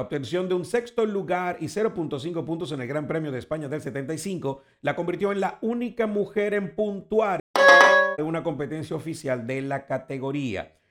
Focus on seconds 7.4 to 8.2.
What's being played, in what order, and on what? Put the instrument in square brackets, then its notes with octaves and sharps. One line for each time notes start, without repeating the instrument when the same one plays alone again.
[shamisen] G3 [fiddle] C#5
[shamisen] F3
G3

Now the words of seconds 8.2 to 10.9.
en una competencia oficial de la categoría.